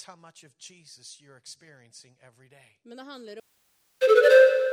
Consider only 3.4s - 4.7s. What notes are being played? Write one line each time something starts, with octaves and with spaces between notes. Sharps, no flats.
C5
A4
B4
D5
C5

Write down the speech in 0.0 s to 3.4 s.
how much of Jesus you're experiencing every day. men det handler